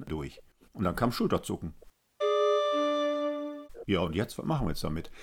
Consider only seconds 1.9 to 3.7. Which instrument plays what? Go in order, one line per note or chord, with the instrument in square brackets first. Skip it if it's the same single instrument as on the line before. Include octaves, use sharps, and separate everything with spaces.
[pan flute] G#4 [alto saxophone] D5
[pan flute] D4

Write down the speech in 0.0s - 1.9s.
durch. Und dann kam Schulterzucken.